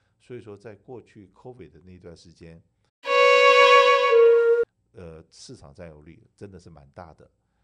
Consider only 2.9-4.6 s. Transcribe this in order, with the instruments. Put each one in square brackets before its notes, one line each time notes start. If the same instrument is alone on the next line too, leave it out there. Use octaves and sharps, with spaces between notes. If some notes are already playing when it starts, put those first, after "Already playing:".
[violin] B4 C#5
[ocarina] A#4